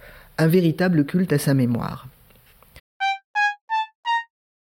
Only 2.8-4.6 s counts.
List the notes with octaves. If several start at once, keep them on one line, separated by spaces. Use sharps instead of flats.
G5
G#5
A5
A#5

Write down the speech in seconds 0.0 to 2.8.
un véritable culte à sa mémoire.